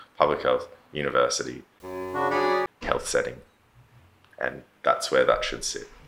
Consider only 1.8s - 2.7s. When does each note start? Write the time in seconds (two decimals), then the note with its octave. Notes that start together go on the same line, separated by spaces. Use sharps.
1.83 F#2
2.14 C#3 D4 F#4
2.31 F#3 G#4 D5 B5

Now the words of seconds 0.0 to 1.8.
Public health, university,